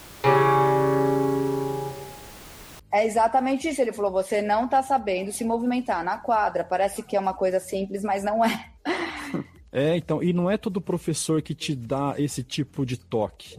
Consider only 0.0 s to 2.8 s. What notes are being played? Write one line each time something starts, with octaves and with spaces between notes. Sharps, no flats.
C#3 E3 G3 C#4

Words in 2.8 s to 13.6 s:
É exatamente isso. Ele falou: você não tá sabendo se movimentar na quadra. Parece que é uma coisa simples, mas não é. É, então, e não é todo professor que te dá esse tipo de toque.